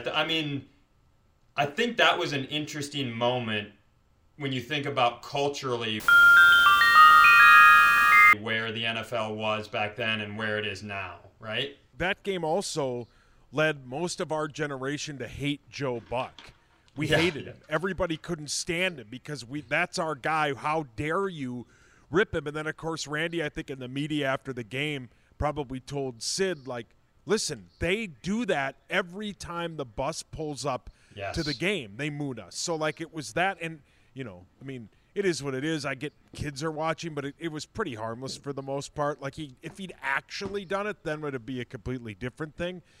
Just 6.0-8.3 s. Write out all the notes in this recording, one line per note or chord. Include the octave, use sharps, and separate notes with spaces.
F6
F6
G6
G7
D6
A#6
D#6
D#6
D#7
G#6
G#6
D#7
G#6
G#6
C7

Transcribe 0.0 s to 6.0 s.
Th- I mean, I think that was an interesting moment when you think about culturally